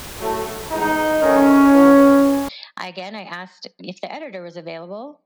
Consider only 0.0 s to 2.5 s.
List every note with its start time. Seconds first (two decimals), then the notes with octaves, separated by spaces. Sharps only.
0.19 A2 F#3 A3
0.71 A2 E3 G#3 B3 D#4
1.21 F#2 D#3 A3 C#4
1.71 A2 E3 B3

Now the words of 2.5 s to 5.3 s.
I, again, I asked if the editor was available.